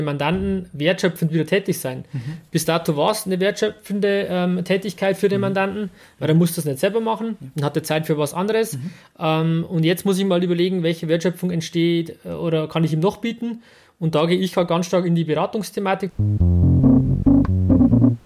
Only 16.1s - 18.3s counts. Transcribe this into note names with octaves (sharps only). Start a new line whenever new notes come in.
G#2
F2
C3
F#1 A#3 C4
F#1
G1 B3 C#4
F#2
A#1 C4 D4
B3 C#4
A#2 A#3 C4
B3 C#4